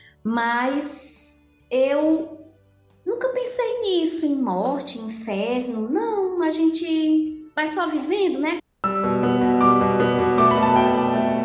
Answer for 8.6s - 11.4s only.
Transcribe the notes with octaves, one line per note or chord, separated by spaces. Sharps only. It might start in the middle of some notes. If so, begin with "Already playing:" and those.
G3 E6
B2
B3
B2
G3 D6
B2
B3
B2
A3 D6
B5
B2
A5
B2 G5
A3
A3